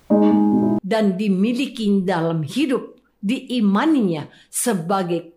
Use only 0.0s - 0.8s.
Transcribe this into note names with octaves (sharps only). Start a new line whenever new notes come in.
G#3 D#4
G#3
B2
E4